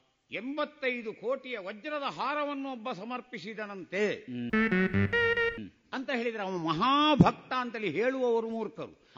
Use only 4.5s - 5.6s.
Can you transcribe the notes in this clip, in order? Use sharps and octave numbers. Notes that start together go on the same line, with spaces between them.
A3
F#3
G2
A#4
A#4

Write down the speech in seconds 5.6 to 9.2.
ಅಂತ ಹೇಳಿದ್ರೆ ಅವನು ಮಹಾಭಕ್ತ ಅಂತೇಳಿ ಹೇಳುವವರು ಮೂರ್ಖರು.